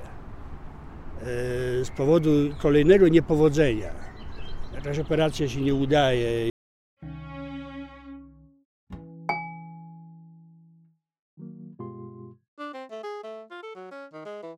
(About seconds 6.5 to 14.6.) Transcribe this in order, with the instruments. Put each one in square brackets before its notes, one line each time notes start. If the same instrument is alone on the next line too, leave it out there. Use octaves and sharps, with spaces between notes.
[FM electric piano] C2 D#3 [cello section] C#4
[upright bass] E3 C#4
[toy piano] G#5
[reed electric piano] D#3 F#3 A#3
G2 B2 G#3 F4 G4 C6
[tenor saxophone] D4
C4
A3
G#4
A3
F4
A4
F#3
C#4
D#3
G#3
E3